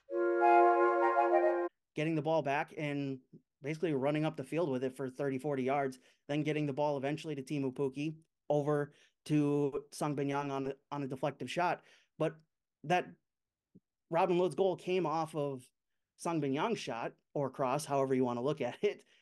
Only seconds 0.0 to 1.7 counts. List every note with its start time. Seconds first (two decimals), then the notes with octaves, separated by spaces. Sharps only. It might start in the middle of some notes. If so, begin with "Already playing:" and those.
0.09 F4 A#4 C#5
0.40 F5 G#5
1.01 G5 A#5
1.16 F5 G#5
1.31 F4 C5 D#5 G5
1.42 D#5